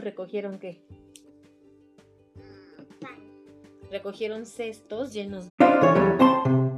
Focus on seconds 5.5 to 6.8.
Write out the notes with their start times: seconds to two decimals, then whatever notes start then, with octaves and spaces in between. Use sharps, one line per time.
5.60 D4 D#4 F4 C5 F5
5.81 D3 E3 C#5
5.95 E2 F#3 G3
6.19 C4 C5 A5 C6
6.45 C3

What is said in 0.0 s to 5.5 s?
recogieron qué? Mm, Pan, Recogieron cestos llenos